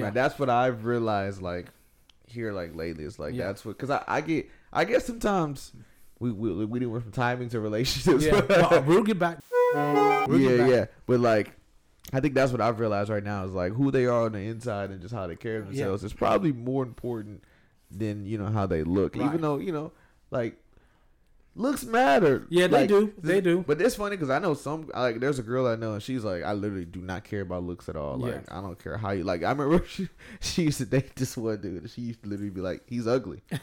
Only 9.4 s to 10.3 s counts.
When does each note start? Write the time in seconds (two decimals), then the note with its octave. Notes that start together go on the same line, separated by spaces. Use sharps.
9.53 B4
9.73 D3
9.94 G#4
10.09 G5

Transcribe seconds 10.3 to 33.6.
We'll yeah, get back. yeah. But like, I think that's what I've realized right now is like who they are on the inside and just how they carry themselves is probably more important than you know how they look. Right. Even though you know, like, looks matter. Yeah, they Like, do. They do. But it's funny because I know some like there's a girl I know and she's like I literally do not care about looks at all. Like Yeah. I don't care how you like. I remember she she used to date this one dude. and She used to literally be like he's ugly,